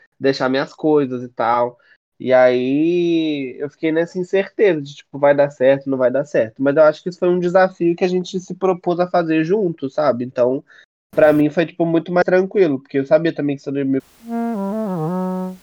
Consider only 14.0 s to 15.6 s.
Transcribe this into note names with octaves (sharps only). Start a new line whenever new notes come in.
A#3
G3
A3
F#3
D#3
F#3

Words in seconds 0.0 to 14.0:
deixar minhas coisas e tal. E aí eu fiquei nessa incerteza de, tipo, vai dar certo, não vai dar certo. Mas eu acho que isso foi um desafio que a gente se propôs a fazer junto, sabe? Então, para mim foi, tipo, muito mais tranquilo, porque eu sabia também que se eu me